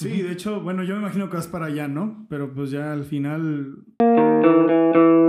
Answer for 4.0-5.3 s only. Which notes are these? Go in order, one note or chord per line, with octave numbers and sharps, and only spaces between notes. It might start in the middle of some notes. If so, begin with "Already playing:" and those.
Already playing: A#3
D#3
E3
E3
E3